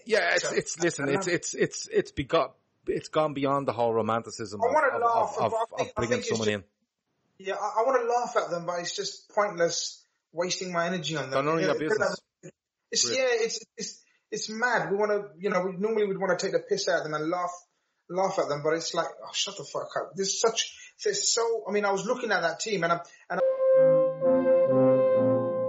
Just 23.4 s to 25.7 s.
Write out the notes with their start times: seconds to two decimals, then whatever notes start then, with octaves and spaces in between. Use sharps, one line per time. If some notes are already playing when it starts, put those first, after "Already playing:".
Already playing: C5
23.74 D#3 C4
24.21 A#2 F3 C4 C5
24.66 C3 G#3 C4 C5
25.12 A#2 F3 G#3 C4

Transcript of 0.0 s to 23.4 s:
Yeah, it's, it's, listen, it's, it's, it's, it's begot, it's gone beyond the whole romanticism I of, laugh, of, of, of bringing someone in. Yeah, I, I want to laugh at them, but it's just pointless wasting my energy on them. Don't know your business. It's, yeah, it's, it's, it's mad. We want to, you know, we normally would want to take the piss out of them and laugh, laugh at them, but it's like, oh, shut the fuck up. There's such, there's so, I mean, I was looking at that team and I, and